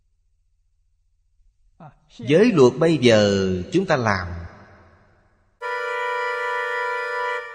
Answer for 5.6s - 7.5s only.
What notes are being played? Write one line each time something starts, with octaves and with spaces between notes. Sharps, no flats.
A#4 B4 D5 B5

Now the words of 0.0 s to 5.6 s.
Giới luật bây giờ chúng ta làm